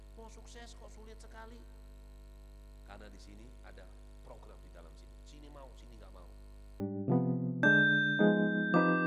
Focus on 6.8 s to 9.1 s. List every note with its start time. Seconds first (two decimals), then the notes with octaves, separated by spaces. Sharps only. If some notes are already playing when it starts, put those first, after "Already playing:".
Already playing: G#2 G3 D4 G4
7.08 C3 F3 B3
7.63 D3 G#3 D4 G6
8.19 F3 G#3 B3 D#4
8.74 F3 C4 D#4 G4 B4 D6